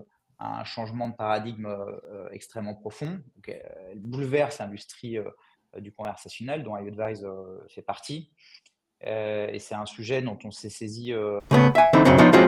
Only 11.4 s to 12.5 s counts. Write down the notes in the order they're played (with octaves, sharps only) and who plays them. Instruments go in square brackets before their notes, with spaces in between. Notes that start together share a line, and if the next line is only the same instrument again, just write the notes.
[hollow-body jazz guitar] C#3 A3 B3
E5 G#5
D3 E3 C4 D#4
B1 F#2 C#3 F#3 C4
F3 B3 D4 D#4 F4 C#5
F3 G#3 C4 C#4 F4 F#4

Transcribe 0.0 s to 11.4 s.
un changement de paradigme extrêmement profond. elle bouleverse l'industrie du conversationnel, dont iAdvise fait partie. et c'est un sujet dont on s'est saisi